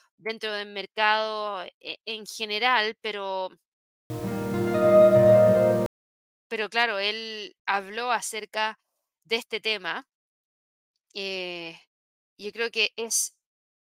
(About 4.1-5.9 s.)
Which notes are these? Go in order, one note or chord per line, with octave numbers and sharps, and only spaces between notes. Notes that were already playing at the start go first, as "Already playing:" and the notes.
Already playing: A#2 D#4
G3 A#3
A#2 F4
F5
D#5
G3 A#3
D#5
D#5
A#2 D5
A#4
C5
G3 A#3
C5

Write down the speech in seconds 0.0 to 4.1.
dentro del mercado eh, en general, pero,